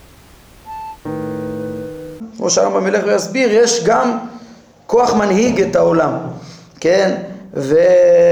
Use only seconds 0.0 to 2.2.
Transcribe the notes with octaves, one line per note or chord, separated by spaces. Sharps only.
A5
A2 D#3 B4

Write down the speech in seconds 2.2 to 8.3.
כמו שהרמב"ם ילך ויסביר, יש גם כוח מנהיג את העולם, כן? ו...